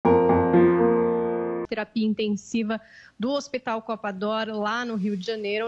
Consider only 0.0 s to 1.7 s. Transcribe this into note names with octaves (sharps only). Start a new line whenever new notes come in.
F2 A#4
F2
F3
A#3